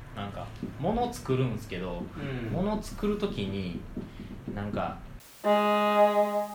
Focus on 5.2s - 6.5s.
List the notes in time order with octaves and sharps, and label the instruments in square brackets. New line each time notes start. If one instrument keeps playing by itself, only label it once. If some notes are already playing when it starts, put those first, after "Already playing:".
[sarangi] G#3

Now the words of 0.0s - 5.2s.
なんか物を作るんですけどうん。物を作る時になんか